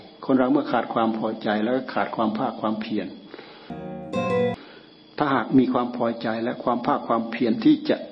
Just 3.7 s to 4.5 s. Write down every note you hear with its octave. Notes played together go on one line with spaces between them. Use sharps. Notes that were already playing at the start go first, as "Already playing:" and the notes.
Already playing: D#2 D#3 F#3 A#3
A#2 F#3 A#3 C5
B4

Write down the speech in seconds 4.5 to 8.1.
ถ้าหากมีความพอใจและความภาคความเพียรที่จะ